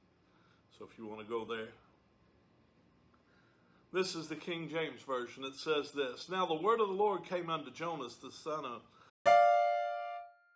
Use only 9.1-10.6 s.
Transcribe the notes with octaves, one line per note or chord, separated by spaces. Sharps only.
D5 F5